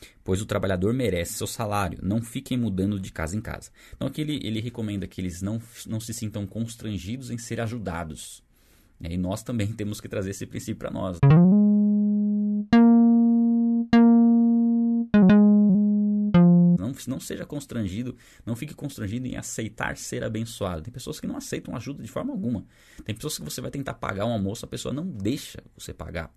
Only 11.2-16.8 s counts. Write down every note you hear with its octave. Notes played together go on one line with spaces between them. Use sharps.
C#3
D#3
F3
F#3
G#3
A#3
A#3
G#3
F#3
G#3
F#3
G#3
F3